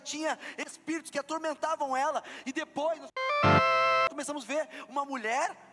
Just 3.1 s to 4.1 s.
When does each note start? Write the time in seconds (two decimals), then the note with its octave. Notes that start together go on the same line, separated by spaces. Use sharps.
3.17 C5
3.29 D5
3.43 G2 D3 F3 A3 C5 E5